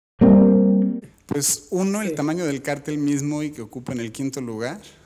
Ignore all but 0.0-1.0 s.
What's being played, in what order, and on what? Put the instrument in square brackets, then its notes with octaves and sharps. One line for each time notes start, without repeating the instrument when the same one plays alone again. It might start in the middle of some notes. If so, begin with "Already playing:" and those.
[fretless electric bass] G3 A#3 C4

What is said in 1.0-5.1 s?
Pues uno, el tamaño del cártel mismo y que ocupa en el quinto lugar.